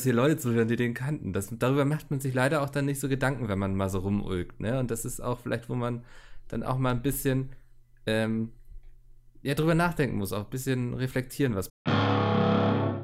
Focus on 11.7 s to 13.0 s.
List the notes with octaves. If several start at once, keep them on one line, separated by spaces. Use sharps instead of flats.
C#2 G#2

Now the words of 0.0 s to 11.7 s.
hier Leute zuhören, die den kannten. Das, darüber macht man sich leider auch dann nicht so Gedanken, wenn man mal so rumulgt. Ne? Und das ist auch vielleicht, wo man dann auch mal ein bisschen ähm, ja, drüber nachdenken muss, auch ein bisschen reflektieren, was